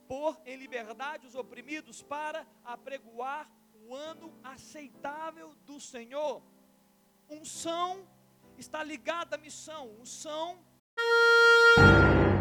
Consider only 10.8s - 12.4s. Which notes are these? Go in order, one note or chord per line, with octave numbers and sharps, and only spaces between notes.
A#4
G1 C2